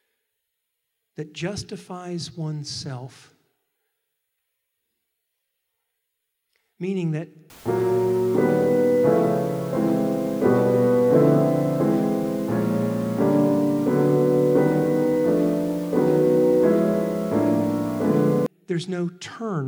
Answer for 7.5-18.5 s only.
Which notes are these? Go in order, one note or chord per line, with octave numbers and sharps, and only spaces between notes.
A#2 F#3 A#3
D#3 G3 B3
C#3 F3 A3 C#4 E4
E3 G#3 C4
B2 G3 B3
D3 F3 A3 C4 E4
E3 G#3 C4
A#2 F3 G#3 C#4
D3 G3 A#3 D4
D3 F#3 B3
D#3 G3 B3
F3 A3 D4
D#3 F#3 B3
F3 G#3 C#4 E4
A2 F3 A#3 D4
D3 F3 G#3 B3